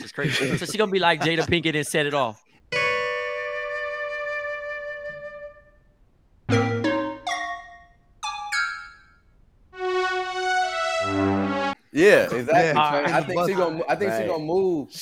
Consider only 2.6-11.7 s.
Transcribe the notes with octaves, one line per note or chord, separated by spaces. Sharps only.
B4 C#5 D5
A2 A#3 C4 A#4 B6
D#4 C#5 C6
F5 C#6 A#6
G#5 D6
E6 F6 G6 G#6 C#7
F#4
F#5
E5
G2
C#4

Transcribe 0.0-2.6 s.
It's crazy. So she gonna be like Jada Pinkett and set it off.